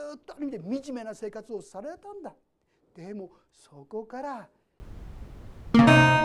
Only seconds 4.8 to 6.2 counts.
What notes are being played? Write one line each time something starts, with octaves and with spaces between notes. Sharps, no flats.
C#3 A#3
C3 D#4